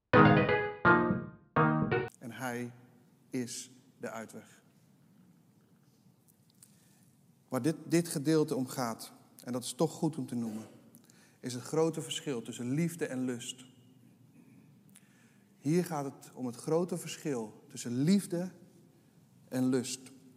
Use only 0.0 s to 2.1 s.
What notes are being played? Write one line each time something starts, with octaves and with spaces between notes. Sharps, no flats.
D#3 G#3 B3 D#4 B4 D#5
C#5 F5
B4 D#5
G#4 B4
F3 A#3 D#4
D#3 A#3 D#4
F#4 A#4